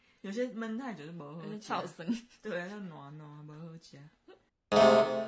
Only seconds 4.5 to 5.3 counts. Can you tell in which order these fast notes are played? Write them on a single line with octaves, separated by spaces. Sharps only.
G#2 A3 C3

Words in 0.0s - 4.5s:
有些焖太久就不好就是吃。超生。对啊，就暖暖不好吃。